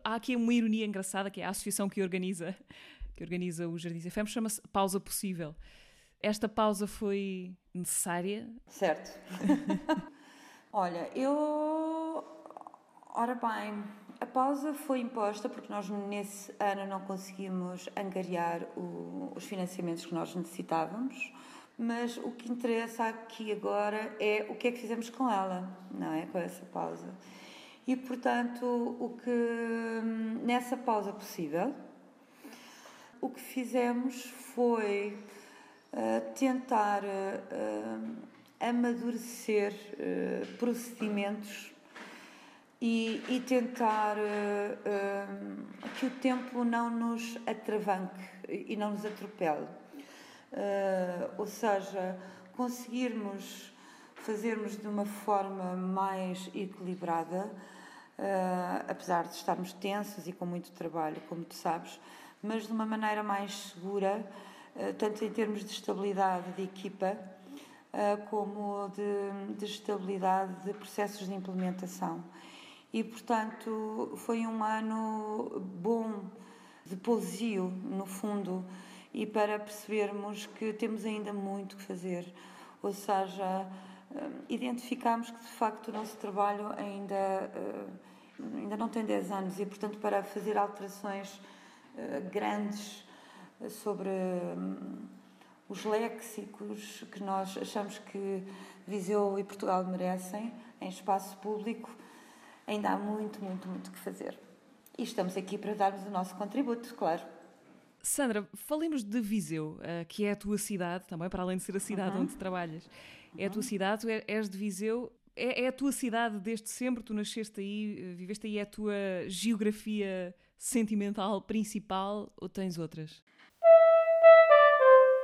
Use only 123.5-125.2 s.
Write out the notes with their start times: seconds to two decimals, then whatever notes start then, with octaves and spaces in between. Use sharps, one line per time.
123.65 E5
124.22 E5
124.50 D5
124.80 C5